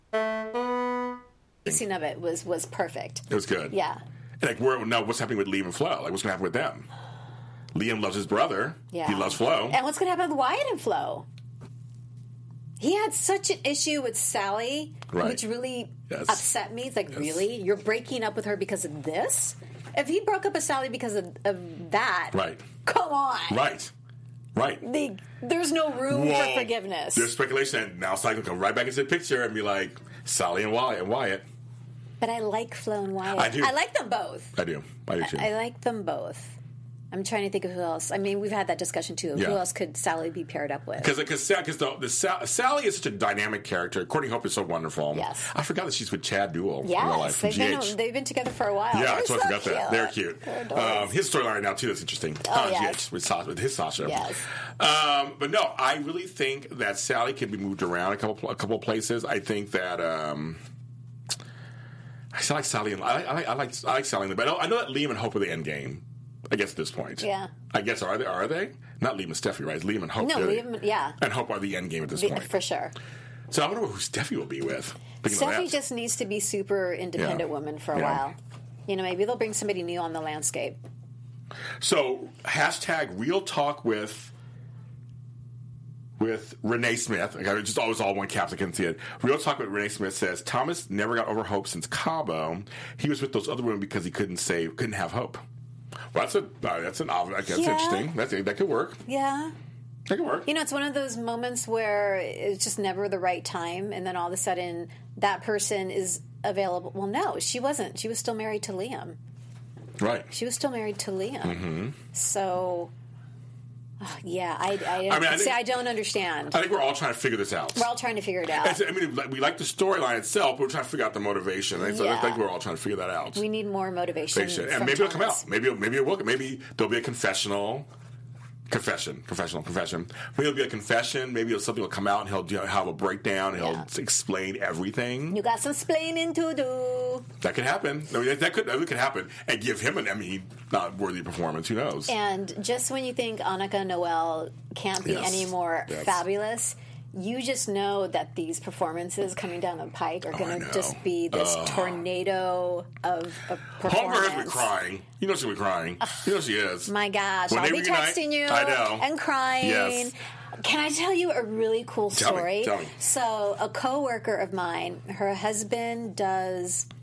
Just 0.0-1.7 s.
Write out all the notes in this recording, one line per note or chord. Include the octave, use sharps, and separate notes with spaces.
A3
B3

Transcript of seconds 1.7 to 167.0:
pacing of it was was perfect. It was good. Yeah. And like, where now? What's happening with Liam and Flo? Like, what's going to happen with them? Liam loves his brother. Yeah. He loves Flo. And what's going to happen with Wyatt and Flo? He had such an issue with Sally, Right. which really Yes. upset me. It's like, really? You're breaking up with her because of this? If he broke up with Sally because of, of that, Right. come on. Right. Right. The, there's no room Whoa. for forgiveness. There's speculation that now Sally can come right back into the picture and be like Sally and Wyatt. And Wyatt. but I like Flo and Wyatt. I do. I like them both. I do. I do too. I like them both. I'm trying to think of who else. I mean, we've had that discussion too. Yeah. Who else could Sally be paired up with? Because because the, the Sal- Sally is such a dynamic character. Courtney Hope is so wonderful. Yes. I forgot that she's with Chad Duell. in real life Yes, from they've been, they've been together for a while. yeah, They're I totally so forgot that. They're cute. They're. Um, his storyline right now too is interesting. Oh, on yes. GH with, Sasha, with his Sasha. Yes. Um, but no, I really think that Sally can be moved around a couple a couple of places. I think that. Um, I like Sally and I like, I like I like I like Sally, and- but I know, I know that Liam and Hope are the end game. I guess at this point, Yeah. I guess are they? Are they not Liam and Steffy? Right? It's Liam and Hope. No, Liam- yeah. and Hope are the end game at this The- point. for sure. So I wonder who Steffy will be with. Steffy just needs to be super independent Yeah. woman for a Yeah. while. You know, maybe they'll bring somebody new on the landscape. So hashtag real talk with with Renee Smith. I just always all one caps. I couldn't see it. Real talk with Renee Smith says Thomas never got over hope since Cabo. He was with those other women because he couldn't say couldn't have hope. Well, that's a uh, that's an ob- that's Yeah. interesting. That's that could work. Yeah. That could work. You know, it's one of those moments where it's just never the right time, and then all of a sudden that person is available. Well, no, she wasn't. She was still married to Liam. right. She was still married to Liam. Mm-hmm. So, oh, yeah, I, I, I mean, I see. think- I don't understand. I think we're all trying to figure this out. We're all trying to figure it out. It's- I mean, we like the storyline itself, but we're trying to figure out the motivation. And so I think we're all trying to figure that out. we need more motivation. And maybe it'll come out. Maybe maybe it will. Maybe there'll be a confessional. Confession, confessional, confession. Maybe it'll be a confession. Maybe it'll, something will come out and he'll do, have a breakdown. He'll Yeah. explain everything. You got some splaining to do. That could happen. I mean, that, that could that could happen and give him an Emmy not worthy performance. Who knows? And just when you think Annika Noelle can't be Yes. any more Yes. fabulous, you just know that these performances coming down the pike are Oh, going to just be this tornado of, of performance. Homer has been crying. You know she'll be crying. You know she is. My gosh, When I'll be texting you I know. and crying. Yes. Can I tell you a really cool Tell me, story? tell me. So, a coworker of mine, her husband does